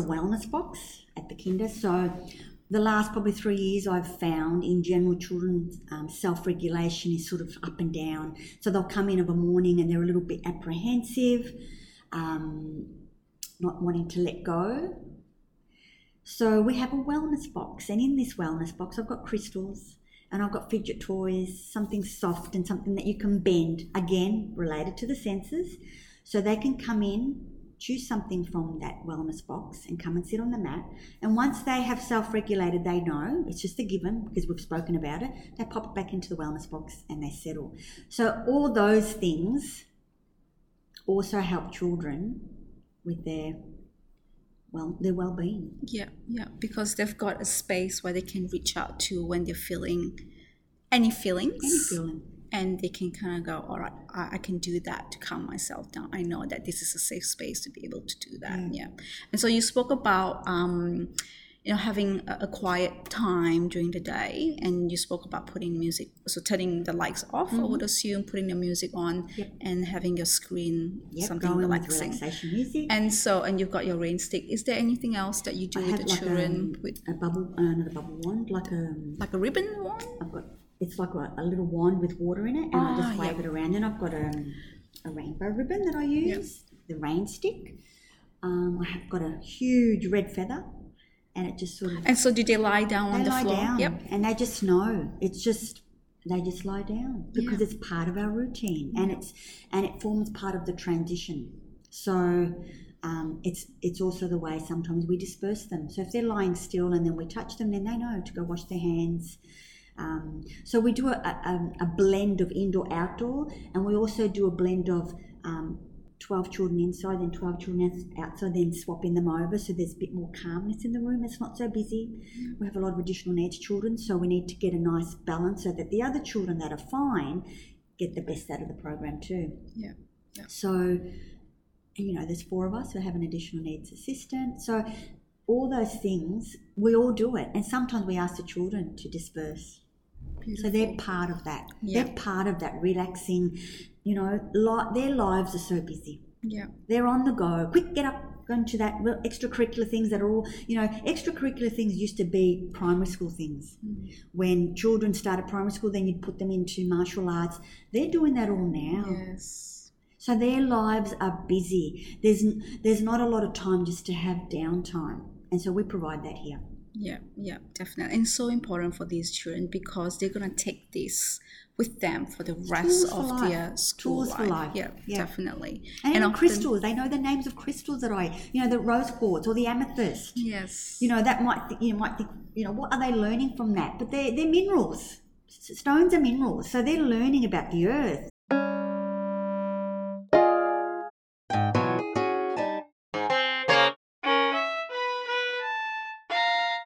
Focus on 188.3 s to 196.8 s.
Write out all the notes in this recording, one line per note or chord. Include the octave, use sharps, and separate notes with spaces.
G3 C#4
F4 G#4 D5 D#5 F5
G#2 G5
B2 E3 F#3 F4 C#5
G#4
C#4 F#4 G#4
G3 D#4 G#5 A5
G#2
C4
C#3 A#3 C#5
C#4 A#4
E5
B4 B5
B4
A5
F5 A#5